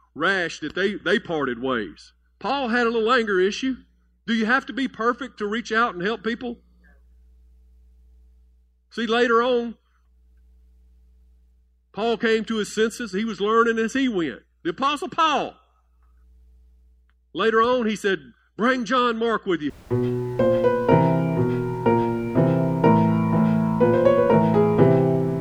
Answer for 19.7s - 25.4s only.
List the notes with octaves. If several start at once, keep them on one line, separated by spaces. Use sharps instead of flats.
B2
A#2 C5
B4
C3 E3 A#4
B2
A#2 A#4
C3 E3
A2 E3 A#4
A2 E3
A#2 B4
C5
C#5
B4
A2 E3 A#4
G#4
C3 E3 G4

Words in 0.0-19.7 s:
rash that they, they parted ways. Paul had a little anger issue. Do you have to be perfect to reach out and help people? See, later on, Paul came to his senses. He was learning as he went. The Apostle Paul. Later on, he said, Bring John Mark with you.